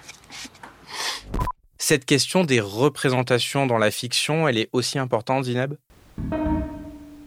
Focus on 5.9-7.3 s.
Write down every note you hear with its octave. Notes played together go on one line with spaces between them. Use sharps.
D4
D#4
D4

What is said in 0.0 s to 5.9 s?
Cette question des représentations dans la fiction, elle est aussi importante, Zineb?